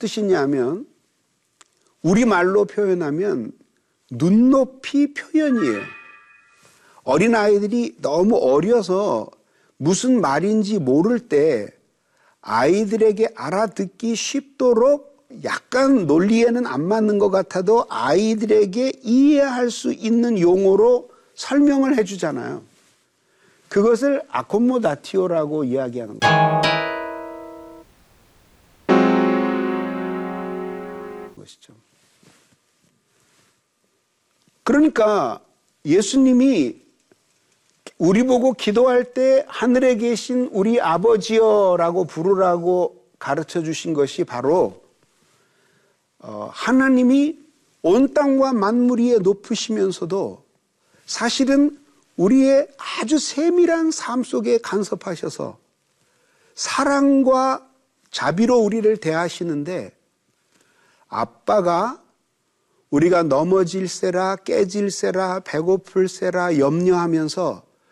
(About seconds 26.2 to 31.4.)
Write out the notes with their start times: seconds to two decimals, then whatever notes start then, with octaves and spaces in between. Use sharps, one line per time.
26.22 D#3 E3 G#3 C#5 G#5
26.63 E4 A#4 B4 D#5
28.89 F#3 G#3 C4 F4 F#4